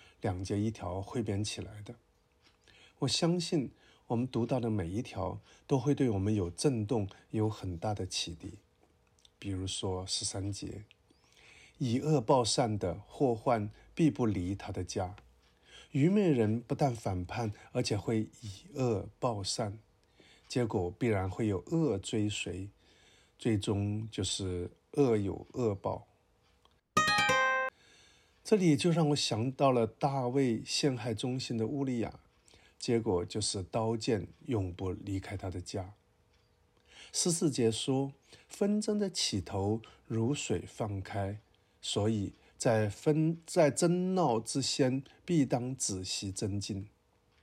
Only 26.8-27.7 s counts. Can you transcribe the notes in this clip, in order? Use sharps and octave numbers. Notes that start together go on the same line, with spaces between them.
D#5
G#5
G5
C5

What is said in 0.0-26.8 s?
两节一条汇编起来的。我相信，我们读到的每一条都会对我们有震动，有很大的启迪。比如说十三节，以恶报善的祸患必不离他的家；愚昧人不但反叛，而且会以恶报善，结果必然会有恶追随，最终就是恶有恶报。